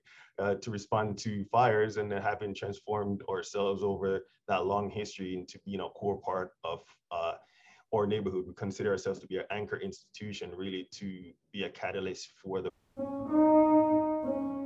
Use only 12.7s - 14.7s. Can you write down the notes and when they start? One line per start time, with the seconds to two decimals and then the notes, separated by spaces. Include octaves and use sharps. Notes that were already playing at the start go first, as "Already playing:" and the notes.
12.98 C#4
13.29 D#4
14.24 C#4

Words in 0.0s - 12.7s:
uh, to respond to fires and having transformed ourselves over that long history into being a core part of uh, our neighborhood. We consider ourselves to be an anchor institution, really to be a catalyst for the